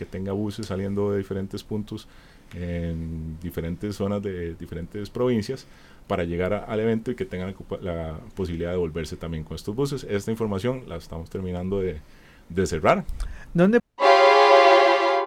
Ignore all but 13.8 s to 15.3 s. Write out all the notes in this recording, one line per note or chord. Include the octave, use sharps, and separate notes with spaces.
F4 G4 G#4 C#5 F5 B5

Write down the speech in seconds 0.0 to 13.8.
tenga buses saliendo de diferentes puntos en diferentes zonas de diferentes provincias para llegar a- al evento y que tengan la, posibilidad de volverse también con estos buses. Esta información la estamos terminando de, de cerrar. ¿Dónde